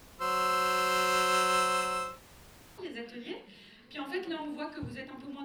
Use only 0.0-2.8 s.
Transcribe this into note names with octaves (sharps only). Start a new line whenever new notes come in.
F#3 C5 E6